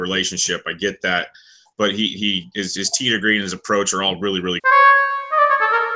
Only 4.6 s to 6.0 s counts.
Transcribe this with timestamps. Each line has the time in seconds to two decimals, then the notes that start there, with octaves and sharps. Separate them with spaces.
4.65 C5
4.71 C#5
5.32 D#5
5.38 D5
5.50 C#5
5.60 A4
5.72 A#4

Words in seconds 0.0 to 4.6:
relationship. I get that, but he he is his tee to green and his approach are all really really